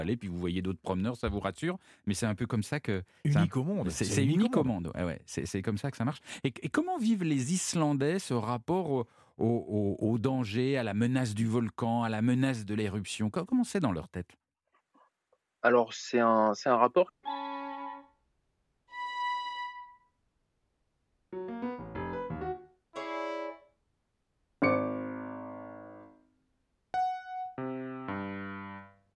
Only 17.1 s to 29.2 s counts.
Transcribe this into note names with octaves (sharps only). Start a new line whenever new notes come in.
C#4 G#5 A5 B5
B5
F#3
A#3
B3
A1
F1
B4
D#2
F#4
E4 G#4 C#5 D5
G#1 C5 D6 C#7
F#5
C3
G2